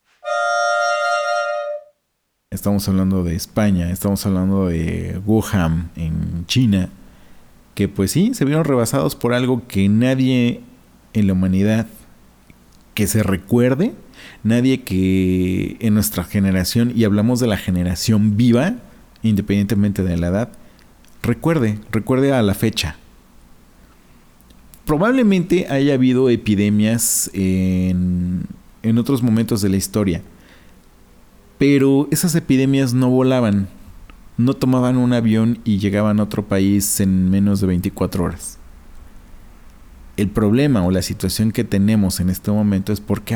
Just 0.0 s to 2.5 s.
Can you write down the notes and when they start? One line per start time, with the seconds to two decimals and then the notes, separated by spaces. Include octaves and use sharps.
0.25 D5 D#5 F5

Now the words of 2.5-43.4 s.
estamos hablando de España, estamos hablando de Wuhan en China, que pues sí, se vieron rebasados por algo que nadie en la humanidad que se recuerde, nadie que en nuestra generación, y hablamos de la generación viva, independientemente de la edad, recuerde, recuerde a la fecha. Probablemente haya habido epidemias en, en otros momentos de la historia, pero esas epidemias no volaban, no tomaban un avión y llegaban a otro país en menos de 24 horas. El problema o la situación que tenemos en este momento es porque